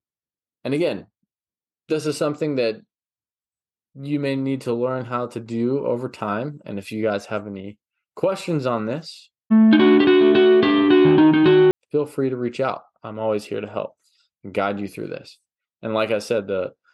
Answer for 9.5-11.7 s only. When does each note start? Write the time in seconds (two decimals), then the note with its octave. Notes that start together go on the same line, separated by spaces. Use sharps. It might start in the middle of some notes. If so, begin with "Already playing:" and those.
Already playing: A3
9.73 D#4
9.79 D4 F#4
10.00 G4
10.07 F#4
10.21 A3
10.35 F#4
10.63 D4 G4
10.90 F#4
11.05 D#3
11.18 D#4
11.34 D#4
11.45 D#3 F#4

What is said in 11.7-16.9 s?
feel free to reach out. I'm always here to help guide you through this. And like I said, the